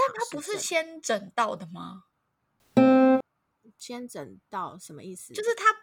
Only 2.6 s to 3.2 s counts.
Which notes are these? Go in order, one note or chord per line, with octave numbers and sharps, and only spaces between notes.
C4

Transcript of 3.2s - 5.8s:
先诊到什么意思？就是他